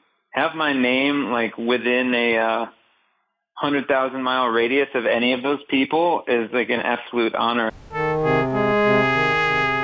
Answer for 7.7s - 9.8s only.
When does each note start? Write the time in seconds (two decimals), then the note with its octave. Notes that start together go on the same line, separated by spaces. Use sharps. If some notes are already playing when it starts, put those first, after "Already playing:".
7.93 D#3 A4
8.23 C3 G#4
8.53 G#3 G#4
8.84 C3
9.14 D#3
9.44 C3